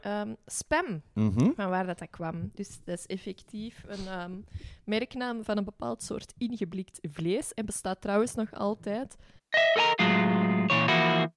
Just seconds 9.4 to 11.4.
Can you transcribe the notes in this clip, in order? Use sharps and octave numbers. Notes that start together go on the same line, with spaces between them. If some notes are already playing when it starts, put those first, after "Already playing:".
D#5 E5
A4 A#4 D#5 G#5 A#5
A2 F#3 G#3 F4
A#2 E3 C#5
E3 F3 A#3 E4 F#4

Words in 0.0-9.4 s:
Ehm, spam, Mhm. van waar dat, dat kwam. Dus dat is effectief een ehm, merknaam van een bepaald soort ingeblikt vlees. En bestaat trouwens nog altijd.